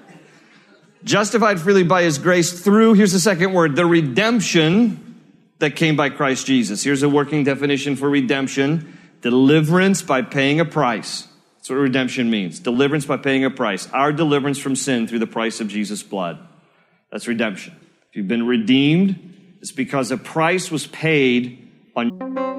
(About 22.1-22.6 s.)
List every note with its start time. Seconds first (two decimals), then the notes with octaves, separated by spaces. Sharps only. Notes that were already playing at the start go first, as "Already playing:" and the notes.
Already playing: F#3
22.21 C4
22.36 C4 C#4